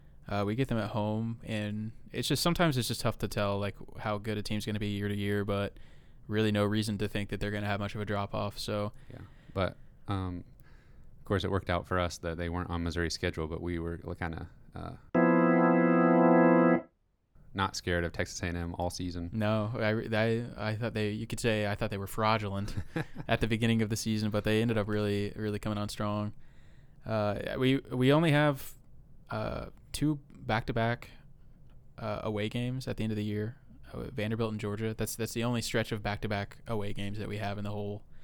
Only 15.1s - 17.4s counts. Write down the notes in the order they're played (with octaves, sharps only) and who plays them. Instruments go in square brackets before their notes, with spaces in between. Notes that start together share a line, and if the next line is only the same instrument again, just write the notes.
[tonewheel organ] F3 B3 C4 E4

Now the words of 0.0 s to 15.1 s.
Uh, we get them at home, and it's just sometimes it's just tough to tell like how good a team's going to be year to year, but really no reason to think that they're going to have much of a drop off. So Yeah. But um, of course it worked out for us that they weren't on Missouri's schedule, but we were kind of uh,